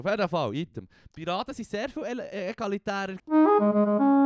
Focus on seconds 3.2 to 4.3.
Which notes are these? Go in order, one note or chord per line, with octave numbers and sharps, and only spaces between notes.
D#4
G#4
G#3
G#3
G#3
C#4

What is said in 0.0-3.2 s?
Auf jeden Fall, Item. Piraten waren sehr viel äh, egalitärer.